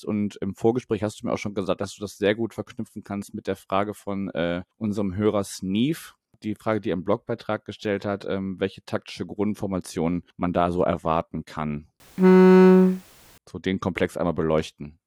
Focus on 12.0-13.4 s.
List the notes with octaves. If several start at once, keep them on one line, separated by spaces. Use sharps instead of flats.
F#3